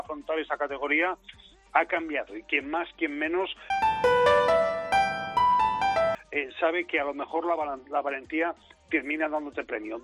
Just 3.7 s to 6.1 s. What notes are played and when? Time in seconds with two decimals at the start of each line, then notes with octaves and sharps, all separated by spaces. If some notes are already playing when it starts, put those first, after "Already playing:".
Already playing: G5
3.82 A5
4.04 B4
4.26 D5
4.48 E5
4.92 G5
5.37 B5
5.59 A5
5.81 G5
5.96 E5